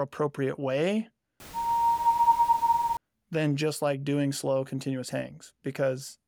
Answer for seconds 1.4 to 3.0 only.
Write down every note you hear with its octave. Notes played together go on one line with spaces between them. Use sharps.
A#5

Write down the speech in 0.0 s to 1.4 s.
appropriate way